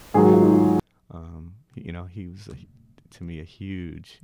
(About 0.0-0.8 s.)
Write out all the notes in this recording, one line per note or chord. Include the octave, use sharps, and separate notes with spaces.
G#2 D#3 F#3 G#4
F#4
F4
D#4
F4